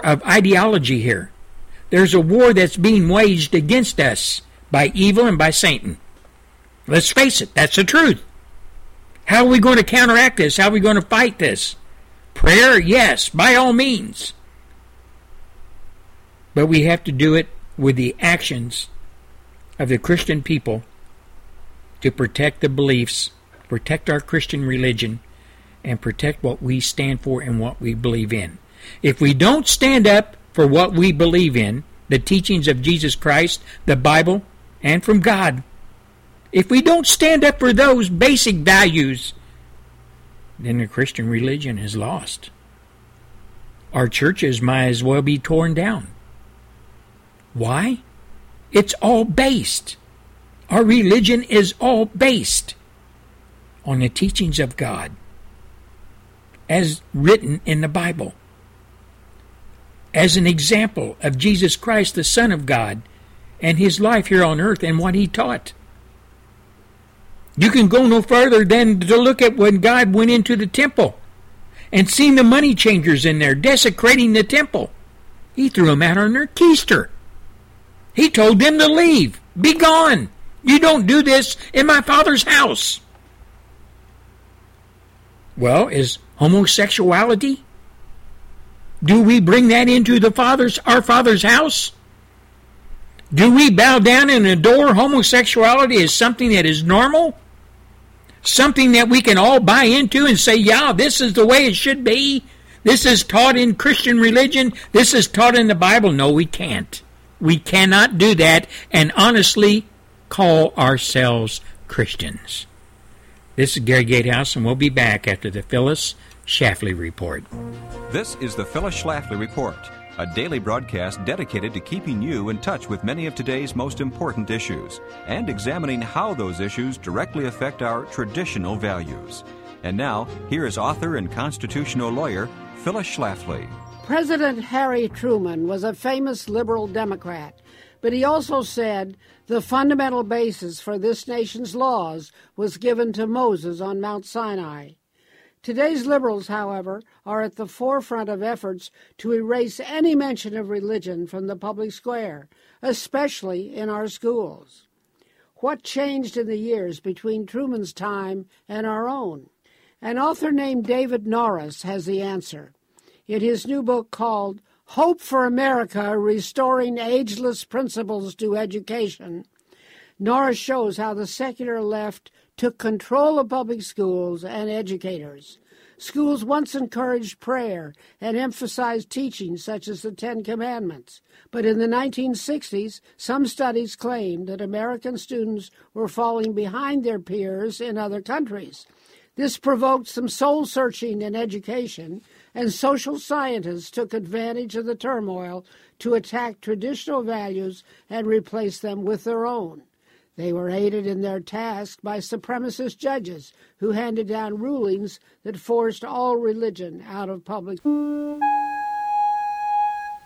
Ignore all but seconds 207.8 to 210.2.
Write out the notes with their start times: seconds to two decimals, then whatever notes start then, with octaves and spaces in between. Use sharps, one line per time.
207.85 D4
208.41 G#5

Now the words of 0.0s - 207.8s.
of ideology here. There's a war that's being waged against us by evil and by Satan. Let's face it, that's the truth. How are we going to counteract this? How are we going to fight this? Prayer, yes, by all means. But we have to do it with the actions of the Christian people to protect the beliefs, protect our Christian religion, and protect what we stand for and what we believe in. If we don't stand up for what we believe in, the teachings of Jesus Christ, the Bible, and from God, if we don't stand up for those basic values, then the Christian religion is lost. Our churches might as well be torn down. Why? It's all based. Our religion is all based on the teachings of God as written in the Bible. As an example of Jesus Christ, the Son of God, and his life here on earth and what he taught. You can go no further than to look at when God went into the temple and seen the money changers in there desecrating the temple. He threw them out on their keister. He told them to leave. Be gone. You don't do this in my father's house. Well, is homosexuality? Do we bring that into the father's our father's house? Do we bow down and adore homosexuality as something that is normal? Something that we can all buy into and say, yeah, this is the way it should be. This is taught in Christian religion. This is taught in the Bible. No, we can't. We cannot do that and honestly call ourselves Christians. This is Gary Gatehouse, and we'll be back after the Phyllis Schlafly Report. This is the Phyllis Schlafly Report, a daily broadcast dedicated to keeping you in touch with many of today's most important issues and examining how those issues directly affect our traditional values. And now, here is author and constitutional lawyer Phyllis Schlafly. President Harry Truman was a famous liberal Democrat, but he also said the fundamental basis for this nation's laws was given to Moses on Mount Sinai. Today's liberals, however, are at the forefront of efforts to erase any mention of religion from the public square, especially in our schools. What changed in the years between Truman's time and our own? An author named David Norris has the answer in his new book called Hope for America Restoring Ageless Principles to Education. Norris shows how the secular left took control of public schools and educators. Schools once encouraged prayer and emphasized teachings such as the Ten Commandments. But in the 1960s, some studies claimed that American students were falling behind their peers in other countries. This provoked some soul searching in education, and social scientists took advantage of the turmoil to attack traditional values and replace them with their own. They were aided in their task by supremacist judges who handed down rulings that forced all religion out of public